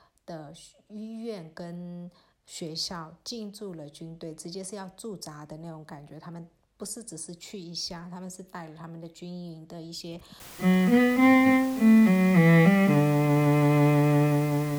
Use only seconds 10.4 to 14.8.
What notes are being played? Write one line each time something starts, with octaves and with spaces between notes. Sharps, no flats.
F#3
B3
C4
A3
F#3
E3
G3
D3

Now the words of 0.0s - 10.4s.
的医院跟学校进驻了军队，直接是要驻扎的那种感觉。他们不是只是去一下，他们是带了他们的军营的一些